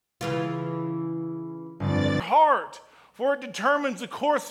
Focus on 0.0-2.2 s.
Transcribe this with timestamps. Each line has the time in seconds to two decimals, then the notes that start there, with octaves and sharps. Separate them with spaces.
0.21 C#3 E3 F4
1.80 G1 F2 C4 D5 A6